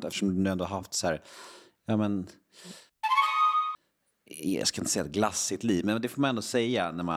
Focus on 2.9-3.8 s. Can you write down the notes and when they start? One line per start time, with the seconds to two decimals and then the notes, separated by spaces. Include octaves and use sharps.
3.03 A5
3.10 C6
3.16 C#6
3.23 D#6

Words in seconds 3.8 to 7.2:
jag ska inte säga ett glassigt liv, men det får man ändå säga när man